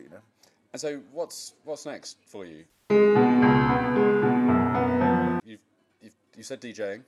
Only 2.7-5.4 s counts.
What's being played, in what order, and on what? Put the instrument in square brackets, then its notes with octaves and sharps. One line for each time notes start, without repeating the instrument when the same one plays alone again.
[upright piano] G#3
B2
C#2
B3
G#3
B2
F#2
B3
F3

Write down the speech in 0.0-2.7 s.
You know. And so, what's what's next for you?